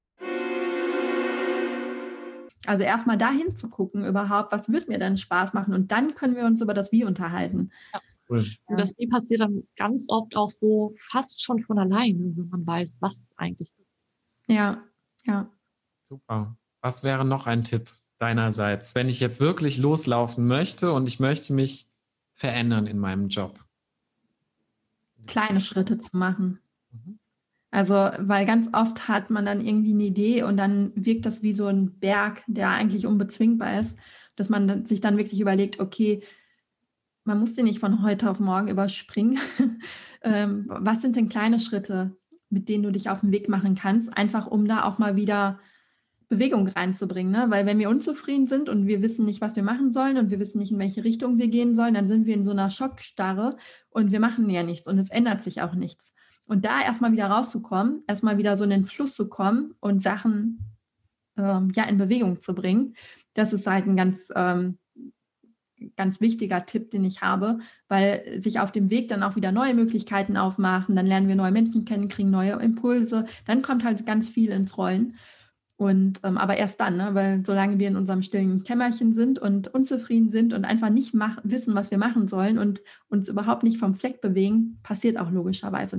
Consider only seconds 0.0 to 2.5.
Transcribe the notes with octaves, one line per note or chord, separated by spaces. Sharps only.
B3 C#4 D4 F4 F#4 C5